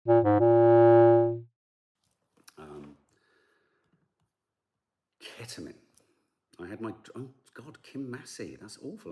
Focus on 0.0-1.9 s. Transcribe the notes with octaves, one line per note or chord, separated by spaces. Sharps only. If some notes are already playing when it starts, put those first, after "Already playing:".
A#2
G#2
A#2